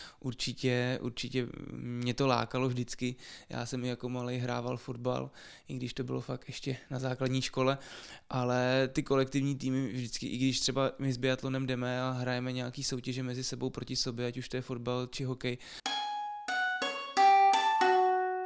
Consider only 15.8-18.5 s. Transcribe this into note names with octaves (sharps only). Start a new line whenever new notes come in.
G#5
F#5
C#5
G4
A5
F#4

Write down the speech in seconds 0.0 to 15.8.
určitě, určitě mě to lákalo vždycky. Já jsem jako malý hrával fotbal, i když to bylo fakt ještě na základní škole, ale ty kolektivní týmy vždycky, i když třeba my s biatlonem jdeme a hrajeme nějaký soutěže mezi sebou proti sobě, ať už to je fotbal či hokej,